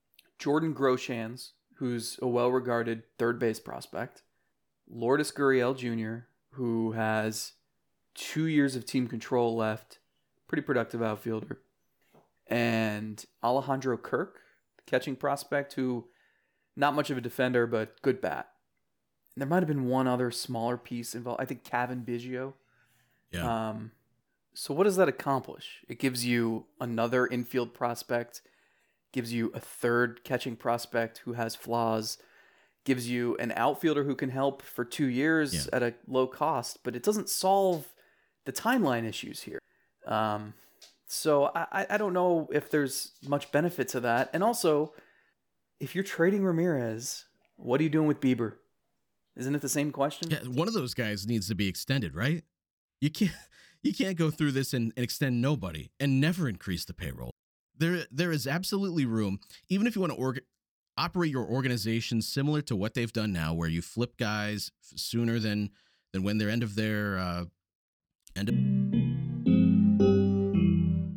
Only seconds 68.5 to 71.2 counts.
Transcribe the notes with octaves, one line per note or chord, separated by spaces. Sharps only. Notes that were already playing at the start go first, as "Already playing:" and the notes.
Already playing: C3 G3 A#3
C2 C3 E3 A#3
G2 F3 G#3 C4
G1 G2 G3 C4 G4
F2 E3 G3